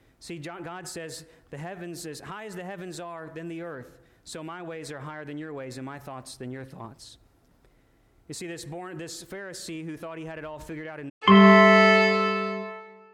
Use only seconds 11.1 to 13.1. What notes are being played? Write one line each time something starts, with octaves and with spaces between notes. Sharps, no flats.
G3 A4 E5 C6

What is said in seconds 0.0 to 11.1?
See, John, God says, The heavens, as high as the heavens are than the earth, so my ways are higher than your ways, and my thoughts than your thoughts. You see, this, born, this Pharisee who thought he had it all figured out and